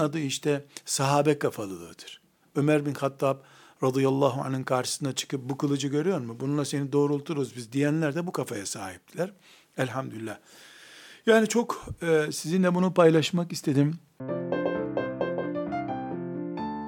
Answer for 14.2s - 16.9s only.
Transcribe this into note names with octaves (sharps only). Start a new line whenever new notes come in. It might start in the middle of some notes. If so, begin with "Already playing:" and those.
Already playing: C3
F3 D5
D4 C5
C5
C2 A4
C3 C5
F3 C5
C5
D4
D5
C2
F5
C3 G5
F3
D4
D2 A5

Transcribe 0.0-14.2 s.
adı işte sahabe kafalılığıdır. Ömer bin Hattab radıyallahu anh'ın karşısına çıkıp bu kılıcı görüyor musun? Bununla seni doğrulturuz biz diyenler de bu kafaya sahiptiler. Elhamdülillah. Yani çok e, sizinle bunu paylaşmak istedim.